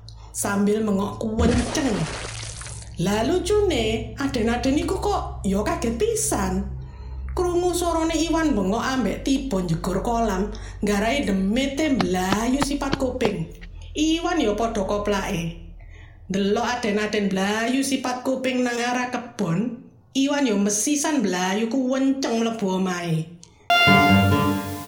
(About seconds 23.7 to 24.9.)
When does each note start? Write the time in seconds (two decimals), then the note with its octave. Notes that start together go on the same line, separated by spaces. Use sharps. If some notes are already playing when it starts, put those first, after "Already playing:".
Already playing: F5
23.87 D3 G3
24.09 G2
24.31 D3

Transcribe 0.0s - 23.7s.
sambil mengok kuwenceng lalu cune aden-aden iku kok yo kaget pisan. Krungu sorone Iwan bengok ambek tiba jegur kolam garai demete melayu sifat kuping. Iwan yo podo koplake. Delok aden-aden melayu sifat kuping nang arah kebon Iwan yo mesisan blayu ku wenceng mlebu omahe.